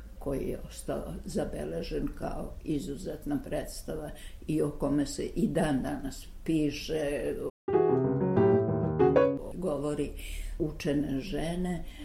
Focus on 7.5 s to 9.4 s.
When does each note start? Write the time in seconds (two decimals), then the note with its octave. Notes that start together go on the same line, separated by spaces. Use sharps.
7.68 G4
7.73 E3 F#4 G#4
7.89 C3
8.04 C#2
8.21 F#3
8.36 A2 G4
8.52 A2
8.68 D#2
8.83 D#2
8.99 C#3 F#4 G#4
9.16 B4 C#5